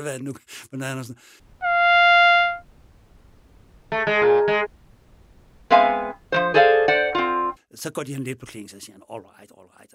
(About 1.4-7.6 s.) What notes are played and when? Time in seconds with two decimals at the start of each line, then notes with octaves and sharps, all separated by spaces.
1.64 F5
3.92 A3
4.07 G#3
4.22 A#2
4.48 G#3
5.70 G#3 B3 C4 E5 F5 G#5
6.32 F3 G#3 C5
6.54 G#4 A4 C5 D5 E5 F5
6.88 C5 D5 F#5
7.15 C4 F4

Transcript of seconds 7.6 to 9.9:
så går de han lidt på klingen, så siger han, all right, all right.